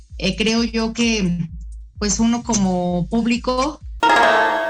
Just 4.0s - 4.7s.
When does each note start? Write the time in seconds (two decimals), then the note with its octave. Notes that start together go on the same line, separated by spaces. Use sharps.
4.03 A#4
4.09 G#4
4.16 A#3
4.23 A3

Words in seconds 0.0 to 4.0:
creo yo que, pues uno como público,